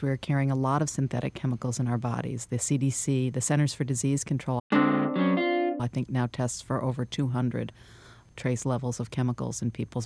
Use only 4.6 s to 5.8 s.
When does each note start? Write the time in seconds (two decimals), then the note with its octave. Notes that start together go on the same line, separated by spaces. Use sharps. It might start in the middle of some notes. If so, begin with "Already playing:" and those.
4.72 D3 G#3 C4 D4
5.16 F#3 C#4
5.37 F4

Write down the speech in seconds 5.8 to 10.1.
I think now tests for over 200 trace levels of chemicals in people's